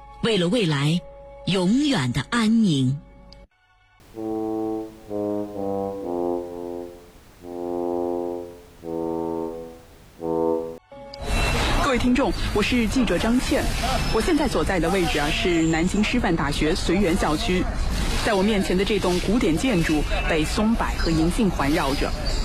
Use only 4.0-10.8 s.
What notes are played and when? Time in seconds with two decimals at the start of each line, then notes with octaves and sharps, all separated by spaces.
4.16 A2
5.09 G#2
5.55 G2
6.02 F2
6.48 F2
7.42 F2
8.82 E2
10.21 E2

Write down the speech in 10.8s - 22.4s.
各位听众，我是记者张倩，我现在所在的位置啊是南京师范大学随园校区，在我面前的这栋古典建筑被松柏和银杏环绕着，